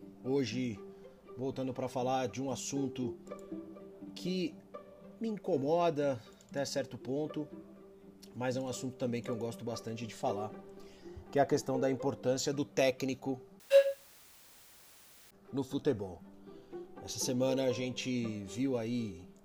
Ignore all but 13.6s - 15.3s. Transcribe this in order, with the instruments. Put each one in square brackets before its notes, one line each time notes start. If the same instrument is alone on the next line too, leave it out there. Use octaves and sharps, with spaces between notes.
[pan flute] C#5